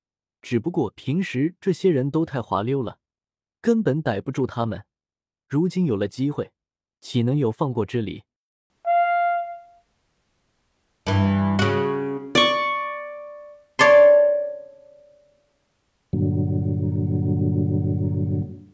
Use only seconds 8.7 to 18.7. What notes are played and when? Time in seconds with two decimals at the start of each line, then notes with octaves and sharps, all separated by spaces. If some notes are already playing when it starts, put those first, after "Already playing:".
8.87 F5
11.07 G2 E3
11.59 C#3 F#4
12.35 D5 C#6
13.79 C#5 D5 A5 C6
16.13 G2 A#2 D3 F#3